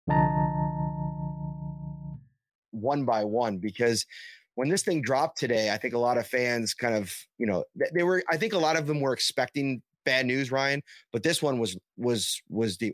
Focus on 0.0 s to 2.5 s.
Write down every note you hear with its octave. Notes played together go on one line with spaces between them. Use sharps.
C2 D3 F3 D#5 A5 A#5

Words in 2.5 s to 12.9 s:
one by one because when this thing dropped today, I think a lot of fans kind of, you know, they were, I think a lot of them were expecting bad news, Ryan, but this one was, was, was deep.